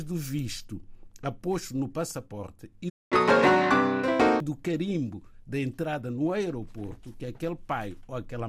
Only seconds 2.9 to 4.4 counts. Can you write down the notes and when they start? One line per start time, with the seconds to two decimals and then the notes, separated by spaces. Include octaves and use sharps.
3.12 B2 F#3 A4 D#6
3.28 G#1 G#3 A#3 C5 C#5 F6
3.43 G#1 F#3 D4 F#4 A#5 F#6
3.71 G2 C3 D6 F#6
4.03 C4 E4
4.20 A#3 C4 D#4 F#4 A4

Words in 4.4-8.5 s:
do carimbo da entrada no aeroporto que aquele pai ou aquela